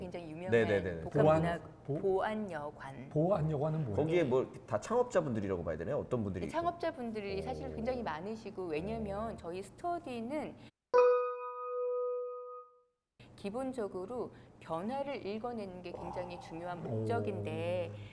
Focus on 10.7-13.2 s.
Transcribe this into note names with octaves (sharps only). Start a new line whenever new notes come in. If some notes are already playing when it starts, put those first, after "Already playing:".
B4 D#6